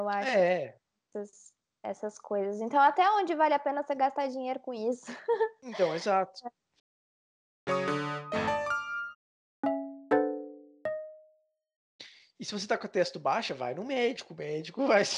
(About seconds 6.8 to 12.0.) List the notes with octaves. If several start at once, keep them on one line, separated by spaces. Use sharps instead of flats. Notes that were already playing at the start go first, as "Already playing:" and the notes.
C#3 F#3 C#5 C#6 D#6
D3
G#1 F2 A3 D#5
D5 A5
D6 F6
C#4 E5
D4 A4 B4 C5 F#5 A6
D#5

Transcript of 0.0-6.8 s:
Eu acho. É, essas, essas coisas. Então, até onde vale a pena você gastar dinheiro com isso? Então, exato.